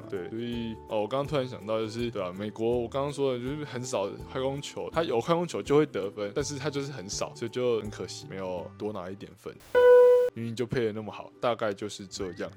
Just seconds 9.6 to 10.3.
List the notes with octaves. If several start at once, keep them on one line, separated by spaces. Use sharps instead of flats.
B4